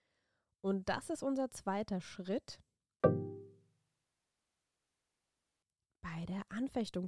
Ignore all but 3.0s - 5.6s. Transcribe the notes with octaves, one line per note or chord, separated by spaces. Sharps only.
G#2 B2 D#3 F3 G4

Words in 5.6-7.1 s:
Bei der Anfechtung